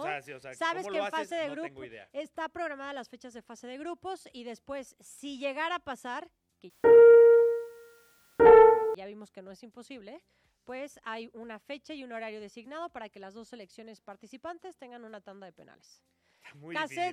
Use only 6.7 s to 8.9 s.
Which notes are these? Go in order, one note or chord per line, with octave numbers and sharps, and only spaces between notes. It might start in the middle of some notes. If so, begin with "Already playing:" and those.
A#4
A#4
A4